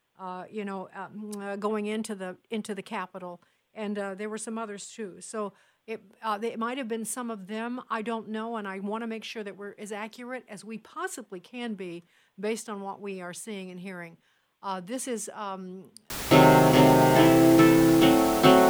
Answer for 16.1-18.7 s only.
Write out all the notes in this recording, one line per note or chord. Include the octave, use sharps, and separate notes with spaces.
C3 D#3 F#3 A3
C3 D#3 F#3 A3
E3 A3 E4 A4
E3 A3 E4 A4
F#3 A3 C4 F#4
F#3 A3 C4 F#4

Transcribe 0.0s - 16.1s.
uh, you know, uh, going into the into the Capitol, and uh, there were some others too. So it uh, it might have been some of them. I don't know, and I want to make sure that we're as accurate as we possibly can be based on what we are seeing and hearing. Uh, this is um,